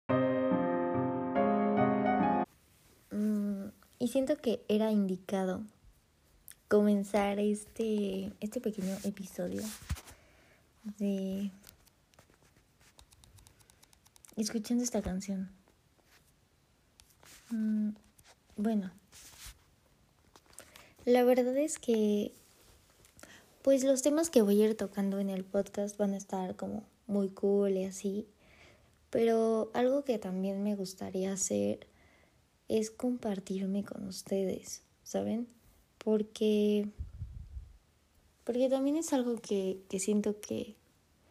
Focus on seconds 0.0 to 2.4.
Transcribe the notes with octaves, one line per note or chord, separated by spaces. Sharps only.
C3 C5 D#5
F3
C3
G#3 C#5 F5
C3 D#5 F#5
D#5 F#5
F3 G#5